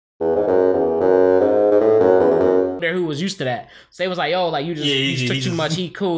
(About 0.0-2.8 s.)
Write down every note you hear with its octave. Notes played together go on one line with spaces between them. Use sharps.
E2
G#2
F#2
E2
F#2
G#2
G#2
A2
F#2
E2
E2
F#2